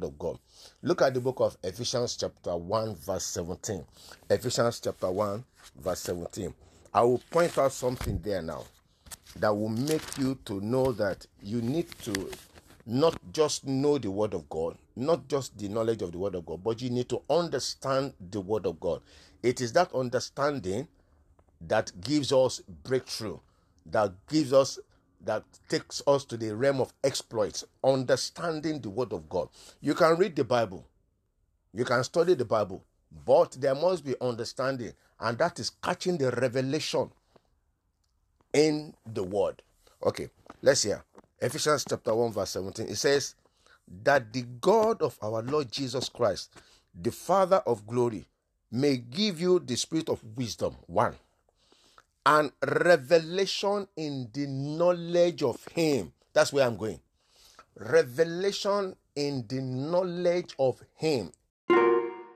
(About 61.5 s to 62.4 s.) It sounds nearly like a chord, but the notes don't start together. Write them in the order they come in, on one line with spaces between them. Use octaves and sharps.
F4 F#4 A#4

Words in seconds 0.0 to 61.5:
of God. Look at the book of Ephesians, chapter 1, verse 17. Ephesians, chapter 1, verse 17. I will point out something there now that will make you to know that you need to not just know the word of God, not just the knowledge of the word of God, but you need to understand the word of God. It is that understanding that gives us breakthrough, that gives us that takes us to the realm of exploits, understanding the word of God. You can read the Bible, you can study the Bible, but there must be understanding, and that is catching the revelation in the word. Okay, let's hear. Ephesians chapter 1, verse 17. It says, That the God of our Lord Jesus Christ, the Father of glory, may give you the spirit of wisdom. One. And revelation in the knowledge of Him. That's where I'm going. Revelation in the knowledge of Him.